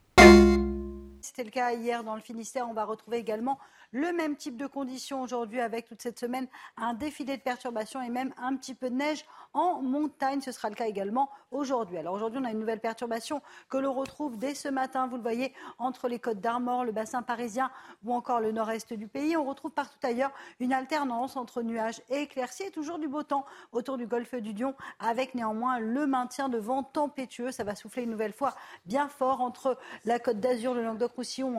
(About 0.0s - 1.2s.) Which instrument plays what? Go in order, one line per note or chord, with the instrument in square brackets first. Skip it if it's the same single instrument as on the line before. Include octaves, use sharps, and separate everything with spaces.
[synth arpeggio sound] C2 G#3 F4 [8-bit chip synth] F#4 F5 C7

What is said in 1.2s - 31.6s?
C'était le cas hier dans le Finistère. On va retrouver également le même type de conditions aujourd'hui avec toute cette semaine un défilé de perturbations et même un petit peu de neige en montagne. Ce sera le cas également aujourd'hui. Alors aujourd'hui, on a une nouvelle perturbation que l'on retrouve dès ce matin, vous le voyez, entre les côtes d'Armor, le bassin parisien ou encore le nord-est du pays. On retrouve partout ailleurs une alternance entre nuages et éclaircies et toujours du beau temps autour du golfe du Lion avec néanmoins le maintien de vent tempétueux. Ça va souffler une nouvelle fois bien fort entre la côte d'Azur, le Languedoc-Roussillon ou